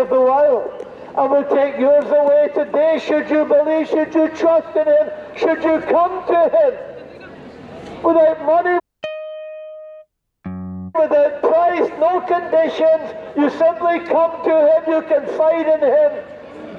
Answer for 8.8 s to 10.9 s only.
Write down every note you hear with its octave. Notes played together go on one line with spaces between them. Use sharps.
D#5
F#2